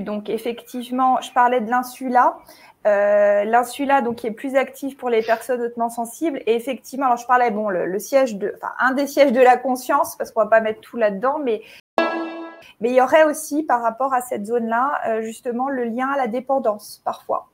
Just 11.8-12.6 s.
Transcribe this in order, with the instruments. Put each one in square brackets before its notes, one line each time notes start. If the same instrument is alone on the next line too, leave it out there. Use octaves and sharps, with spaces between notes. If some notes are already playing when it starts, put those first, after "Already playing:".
[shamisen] E4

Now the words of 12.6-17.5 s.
mais il y aurait aussi, par rapport à cette zone-là, euh, justement, le lien à la dépendance, parfois.